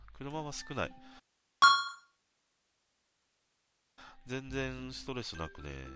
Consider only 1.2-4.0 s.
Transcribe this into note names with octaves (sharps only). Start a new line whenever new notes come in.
C#6 F6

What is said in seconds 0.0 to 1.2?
車は少ない。